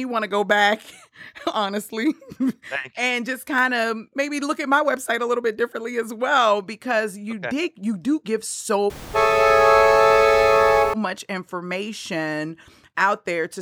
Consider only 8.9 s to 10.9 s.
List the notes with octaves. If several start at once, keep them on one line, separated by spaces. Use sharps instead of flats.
G#4 A4 C#5 E5 G#5 A5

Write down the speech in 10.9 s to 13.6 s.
much information out there to